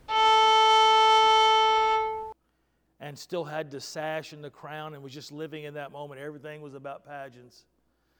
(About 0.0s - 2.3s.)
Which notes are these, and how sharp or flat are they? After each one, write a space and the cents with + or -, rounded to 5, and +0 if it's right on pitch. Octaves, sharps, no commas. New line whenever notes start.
A4 -5